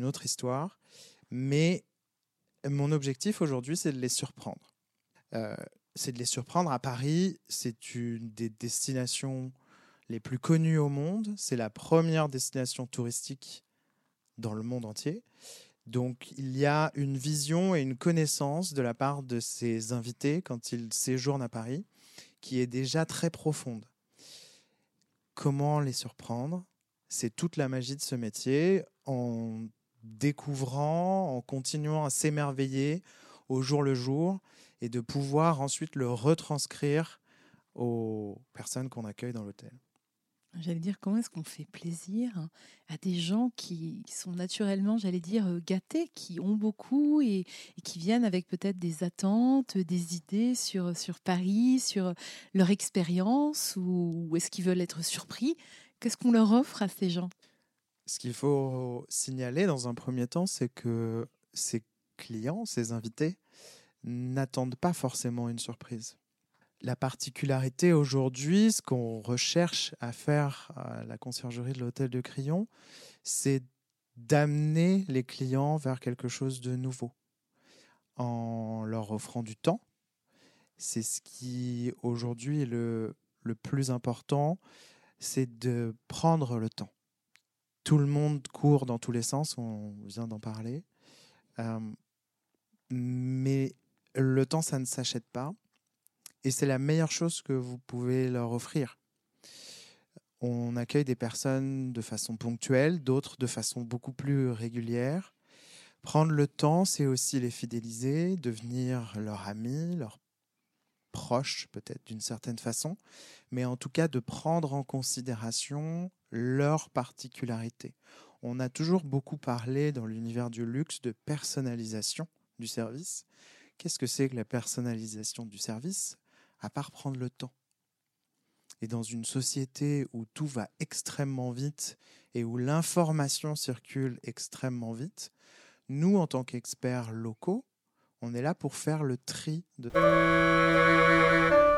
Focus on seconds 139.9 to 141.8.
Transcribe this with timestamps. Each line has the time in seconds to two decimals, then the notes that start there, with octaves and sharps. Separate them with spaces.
139.95 E3 C#5
140.02 D5
140.10 C#5
140.74 C#5
141.50 D4 D5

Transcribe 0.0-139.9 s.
une autre histoire. Mais mon objectif aujourd'hui, c'est de les surprendre. Euh, c'est de les surprendre à Paris. C'est une des destinations les plus connues au monde. C'est la première destination touristique dans le monde entier. Donc il y a une vision et une connaissance de la part de ces invités quand ils séjournent à Paris qui est déjà très profonde. Comment les surprendre? C'est toute la magie de ce métier en découvrant, en continuant à s'émerveiller au jour le jour et de pouvoir ensuite le retranscrire aux personnes qu'on accueille dans l'hôtel. J'allais dire, comment est-ce qu'on fait plaisir à des gens qui sont naturellement, j'allais dire, euh, gâtés, qui ont beaucoup et, qui viennent avec peut-être des attentes, des idées sur, sur Paris, sur leur expérience, ou, est-ce qu'ils veulent être surpris? Qu'est-ce qu'on leur offre à ces gens? Ce qu'il faut signaler dans un premier temps, c'est que ces clients, ces invités, n'attendent pas forcément une surprise. La particularité aujourd'hui, ce qu'on recherche à faire à la conciergerie de l'hôtel de Crillon, c'est d'amener les clients vers quelque chose de nouveau en leur offrant du temps. C'est ce qui aujourd'hui est le, plus important, c'est de prendre le temps. Tout le monde court dans tous les sens, on vient d'en parler. Euh, mais le temps, ça ne s'achète pas. Et c'est la meilleure chose que vous pouvez leur offrir. On accueille des personnes de façon ponctuelle, d'autres de façon beaucoup plus régulière. Prendre le temps, c'est aussi les fidéliser, devenir leur ami, leur proche peut-être d'une certaine façon, mais en tout cas de prendre en considération leurs particularités. On a toujours beaucoup parlé dans l'univers du luxe de personnalisation du service. Qu'est-ce que c'est que la personnalisation du service? À part prendre le temps. Et dans une société où tout va extrêmement vite et où l'information circule extrêmement vite, nous, en tant qu'experts locaux, on est là pour faire le tri de